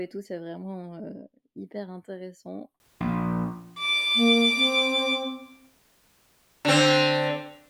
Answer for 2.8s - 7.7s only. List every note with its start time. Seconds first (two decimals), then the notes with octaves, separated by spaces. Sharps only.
3.00 A#1
3.79 D6
4.16 A#3
4.57 C4
6.65 D3 C4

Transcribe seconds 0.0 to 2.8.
et tout. C'est vraiment euh, hyper intéressant.